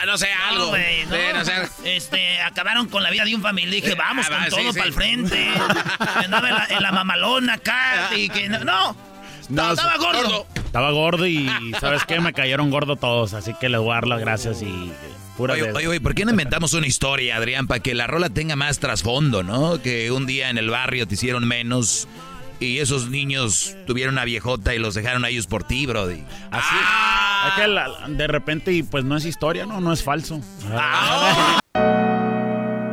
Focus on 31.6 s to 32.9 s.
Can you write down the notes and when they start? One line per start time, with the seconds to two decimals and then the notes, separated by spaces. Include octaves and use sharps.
31.75 B1 B2 A3 D#5 F#5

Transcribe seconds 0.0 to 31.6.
no sé, algo. No, güey, no. Sí, no sé. Este, acabaron con la vida de un familiar. Dije, vamos ah, con va, sí, todo sí. para el frente. Andaba en la, en la mamalona acá. Y que no. no, No, estaba gordo. Estaba gordo y ¿sabes qué? Me cayeron gordo todos, así que les voy a dar las gracias y oye, de- oye, oye, ¿por qué no inventamos una historia, Adrián, para que la rola tenga más trasfondo, ¿no? Que un día en el barrio te hicieron menos y esos niños tuvieron una viejota y los dejaron a ellos por ti, Brody. Así. Es que la- de repente, y pues no es historia, ¿no? No es falso.